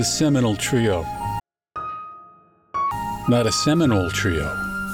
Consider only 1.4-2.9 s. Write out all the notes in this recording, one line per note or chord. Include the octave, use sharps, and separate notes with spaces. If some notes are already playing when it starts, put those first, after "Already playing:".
D#6
C#6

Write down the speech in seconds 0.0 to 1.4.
a seminal trio,